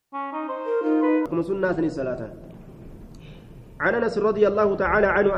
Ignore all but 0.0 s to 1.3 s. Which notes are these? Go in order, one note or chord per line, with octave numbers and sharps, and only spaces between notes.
C#4
D#4
C5
A#4
D#4 F4
B4